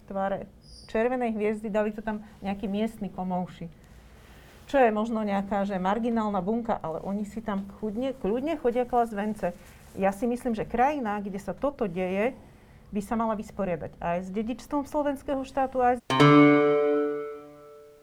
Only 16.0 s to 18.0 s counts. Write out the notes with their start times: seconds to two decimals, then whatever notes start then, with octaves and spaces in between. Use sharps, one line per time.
16.10 C3
16.20 D3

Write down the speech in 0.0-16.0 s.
tvare červenej hviezdy, dali to tam nejakí miestni komouši. Čo je možno nejaká, že marginálna bunka, ale oni si tam chudne, kľudne chodia klas vence. Ja si myslím, že krajina, kde sa toto deje, by sa mala vysporiadať aj s dedičstvom slovenského štátu, aj